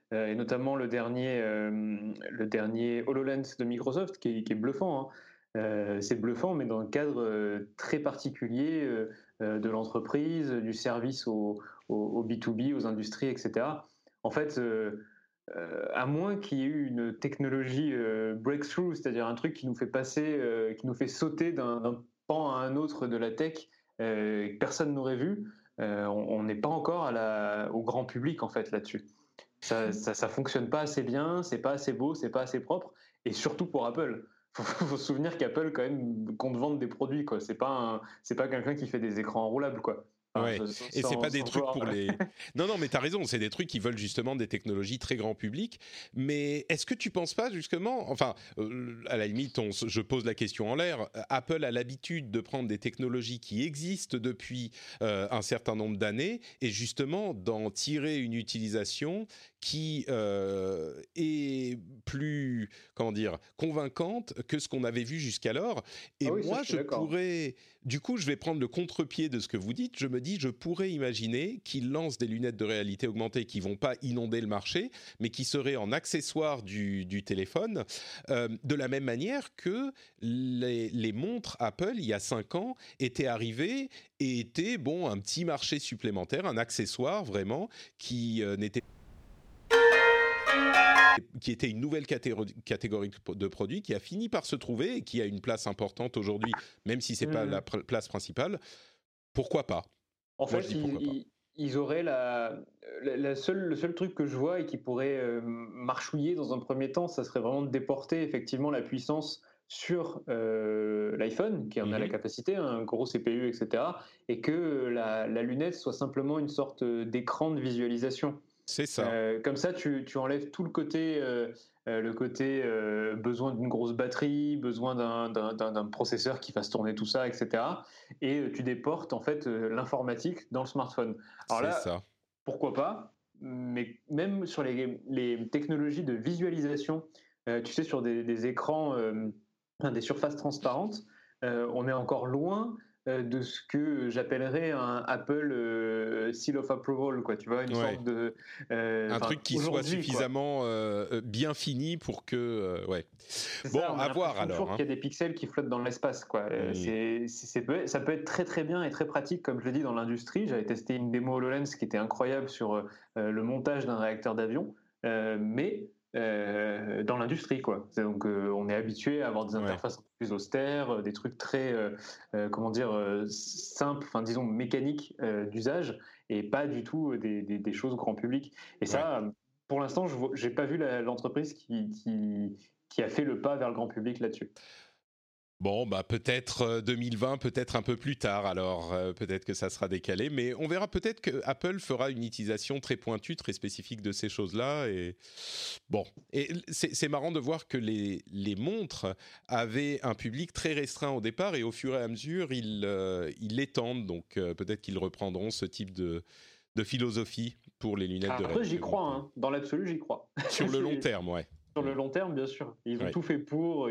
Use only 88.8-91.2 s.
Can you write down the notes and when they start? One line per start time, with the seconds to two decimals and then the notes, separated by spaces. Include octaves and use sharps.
89.71 A#4 A5 G6
89.92 A#4 C5 D#5
90.46 C#4 D5 D#5
90.73 F#4 D5 F5 G#5
90.95 G#5 A#5 C6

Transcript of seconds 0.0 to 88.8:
euh, et notamment le dernier, euh, le dernier HoloLens de Microsoft qui est, bluffant. Hein. Euh, c'est bluffant, mais dans un cadre très particulier de l'entreprise, du service au, B2B, aux industries, etc. En fait, à moins qu'il y ait eu une technologie breakthrough, c'est-à-dire un truc qui nous fait passer, qui nous fait sauter d'un pan à un autre de la tech, que personne n'aurait vu, on n'est pas encore au grand public en fait là-dessus. Ça, ça, fonctionne pas assez bien, c'est pas assez beau, c'est pas assez propre, et surtout pour Apple. Faut, faut se souvenir qu'Apple quand même compte vendre des produits quoi. C'est pas c'est pas quelqu'un qui fait des écrans enroulables quoi ouais. et c'est pas des trucs pour les. Non, non, mais t'as raison. C'est des trucs qui veulent justement des technologies très grand public. Mais est-ce que tu penses pas justement, enfin, euh, à la limite, on, je pose la question en l'air. Apple a l'habitude de prendre des technologies qui existent depuis euh, un certain nombre d'années et justement d'en tirer une utilisation qui euh, est plus, comment dire, convaincante que ce qu'on avait vu jusqu'alors. Et ah moi, je pourrais, du coup, je vais prendre le contre-pied de ce que vous dites. Je me je pourrais imaginer qu'ils lancent des lunettes de réalité augmentée qui vont pas inonder le marché, mais qui seraient en accessoire du, téléphone, euh, de la même manière que les, montres Apple, il y a cinq ans, étaient arrivées et étaient, bon, un petit marché supplémentaire, un accessoire vraiment, qui, euh,